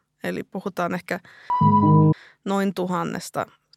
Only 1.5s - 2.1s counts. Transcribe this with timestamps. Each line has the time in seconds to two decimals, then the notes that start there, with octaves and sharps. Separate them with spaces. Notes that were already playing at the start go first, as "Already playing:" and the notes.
Already playing: B5
1.61 G#2
1.83 D#3